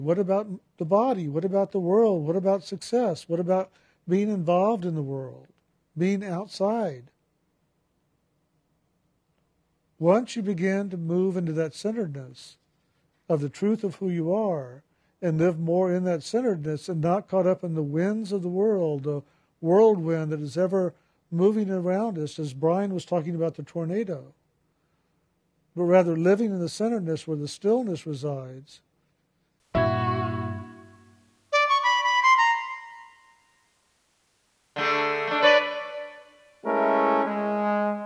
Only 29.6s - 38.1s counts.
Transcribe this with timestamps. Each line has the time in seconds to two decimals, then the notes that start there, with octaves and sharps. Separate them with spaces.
29.75 G2 A#2 E4 F#4 G#6
31.53 D5
31.69 C#6
31.84 B5
32.04 B5
32.23 C6
32.38 A#5
34.76 D3 A3 G#4
35.27 A3 D4
35.42 B4 C#5 D5
36.65 G#3 A3 C#4 E4 A#4
37.25 G#3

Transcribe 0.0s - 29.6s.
What about the body? What about the world? What about success? What about being involved in the world? Being outside? Once you begin to move into that centeredness of the truth of who you are and live more in that centeredness and not caught up in the winds of the world, the whirlwind that is ever moving around us, as Brian was talking about the tornado, but rather living in the centeredness where the stillness resides,